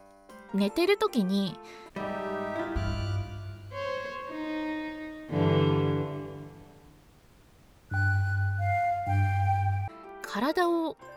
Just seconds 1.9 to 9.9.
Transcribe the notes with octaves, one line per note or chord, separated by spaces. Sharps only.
G#2 G3 D#4 G4 E5
E4 F4
G2 D6 F6 F#6
C5 C#5
D#4
G2 D3 E3
G2 G5 F#6
F5
G2 G5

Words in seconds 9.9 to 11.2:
体を